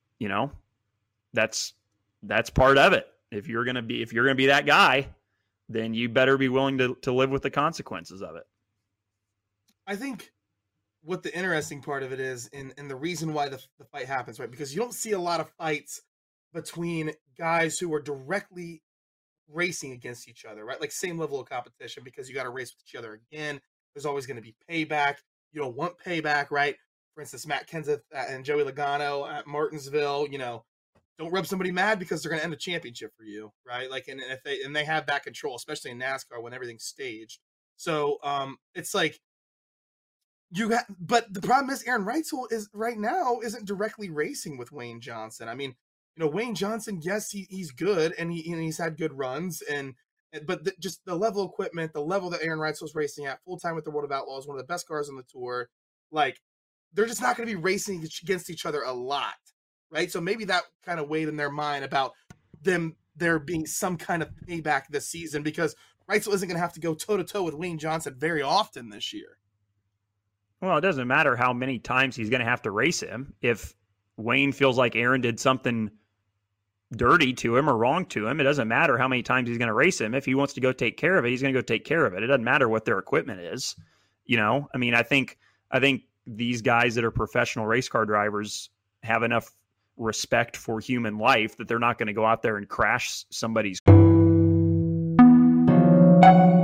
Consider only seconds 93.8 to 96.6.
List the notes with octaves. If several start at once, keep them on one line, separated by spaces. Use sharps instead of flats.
G2 E3
B3
D#3 F3 F#3
F#5